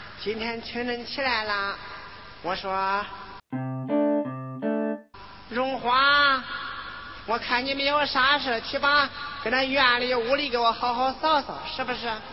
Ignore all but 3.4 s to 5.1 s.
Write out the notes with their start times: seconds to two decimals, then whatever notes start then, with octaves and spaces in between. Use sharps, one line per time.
3.53 C3
3.89 A3 D4
4.25 C3
4.62 A3 D4